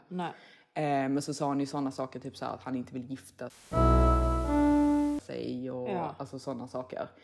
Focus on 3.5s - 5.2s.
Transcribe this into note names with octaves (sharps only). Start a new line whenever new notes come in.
B1 E4
D4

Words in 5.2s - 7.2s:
sig och Ja. alltså sådana saker.